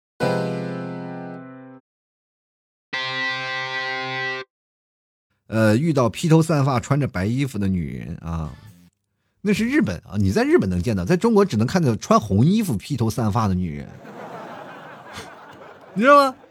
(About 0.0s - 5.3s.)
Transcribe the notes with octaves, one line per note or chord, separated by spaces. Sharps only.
C3 F3 G#3 B3 C4 B4
G4 C5